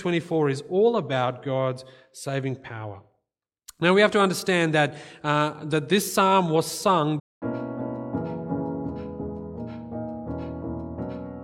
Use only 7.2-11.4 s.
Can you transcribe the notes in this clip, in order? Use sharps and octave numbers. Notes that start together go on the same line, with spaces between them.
B2 A#3 C#4 E4
B2 A#3 C#4 E4
F#2 C#3 E3 A#3 C#4
F#2 C#3 E3 A#3 C#4
E2 C#3 G#3 B3
E2 C#3 G#3 B3
A#2 A#3 D#4
A#2 A#3 D#4
E2 B2 A#3 C#4 E4
E2 B2 A#3 C#4 E4
B2 F#3 A#3 C#4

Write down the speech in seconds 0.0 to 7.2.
24 is all about God's saving power. Now we have to understand that uh, that this psalm was sung